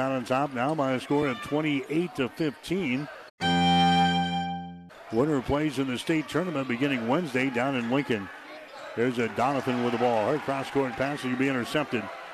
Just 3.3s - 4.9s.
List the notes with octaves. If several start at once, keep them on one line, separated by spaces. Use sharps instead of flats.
F2 G5